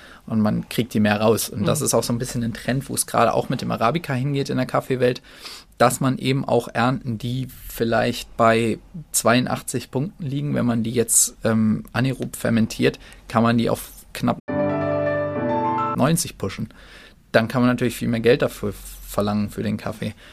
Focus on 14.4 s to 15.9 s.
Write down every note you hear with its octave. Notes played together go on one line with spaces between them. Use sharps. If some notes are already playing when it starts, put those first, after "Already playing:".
G2 D3 G3 D4 D5
D5
E5
D5
D5
D5
B2 A3 E4 D5
A5
C6
E6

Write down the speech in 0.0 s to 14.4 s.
und man kriegt die mehr raus. Und das mhm. ist auch so ein bisschen ein Trend, wo es gerade auch mit dem Arabica hingeht in der Kaffeewelt, dass man eben auch Ernten, die vielleicht bei 82 Punkten liegen, wenn man die jetzt ähm, anaerob fermentiert, kann man die auf knapp